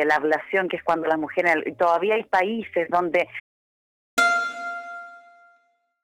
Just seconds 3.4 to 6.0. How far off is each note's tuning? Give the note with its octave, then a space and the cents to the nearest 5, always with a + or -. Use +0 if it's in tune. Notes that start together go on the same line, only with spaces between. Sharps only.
F5 -10